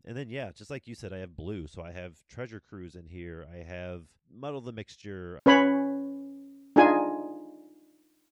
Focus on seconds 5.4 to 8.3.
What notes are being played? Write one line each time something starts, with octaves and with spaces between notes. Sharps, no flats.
C#4 B4 C#5 B5
D4 D#4 F4 G#4 G#5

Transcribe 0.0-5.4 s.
And then, yeah, just like you said, I have blue. So I have Treasure Cruise in here. I have Muddle the Mixture.